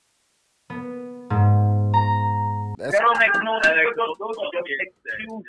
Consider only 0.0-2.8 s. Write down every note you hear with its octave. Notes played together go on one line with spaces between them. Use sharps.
B3
G#2
A#5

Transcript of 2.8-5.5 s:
That's They don't make no That's those, those, those are just okay. excuses.